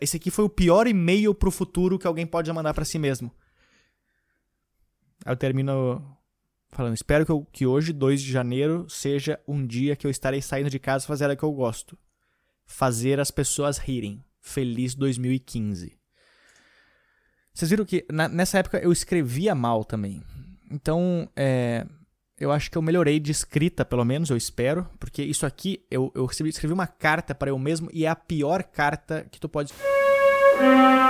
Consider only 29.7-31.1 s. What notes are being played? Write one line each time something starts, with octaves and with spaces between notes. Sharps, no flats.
C#5
C4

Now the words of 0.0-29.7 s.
Esse aqui foi o pior e-mail pro futuro que alguém pode mandar para si mesmo. Aí eu termino falando: Espero que, eu, que hoje, 2 de janeiro, seja um dia que eu estarei saindo de casa fazer algo que eu gosto. Fazer as pessoas rirem. Feliz 2015. Vocês viram que na, nessa época eu escrevia mal também. Então, é eu acho que eu melhorei de escrita, pelo menos, eu espero, porque isso aqui eu, eu escrevi uma carta para eu mesmo e é a pior carta que tu pode